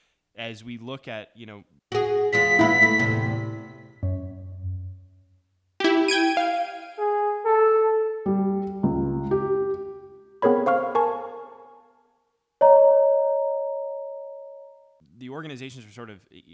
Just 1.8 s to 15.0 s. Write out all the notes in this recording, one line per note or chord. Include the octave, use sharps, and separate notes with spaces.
F#4 G#4
E2 G#3 F4 B6
G#3 A3 B3 E4 B5
A3
E2 A2 C3
F#2
E4 G4
G5 G#6 D7 D#7
F5
G#4
A4
G3
C#2
G4
B3 C4 G#4 A#4 C#5 B5
C5 F5 C#6 F6
A#4 G#5 A5 C#6
C#5 D#5 A#5